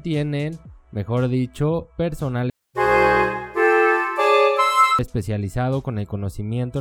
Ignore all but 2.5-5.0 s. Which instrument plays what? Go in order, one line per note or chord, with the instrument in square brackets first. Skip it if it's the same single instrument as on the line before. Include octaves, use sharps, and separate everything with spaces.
[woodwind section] C2 B2 F#4 G#4 C5
F4 G4 A4
G#4 C#5 D5 G#5 A5 D6
C6 E6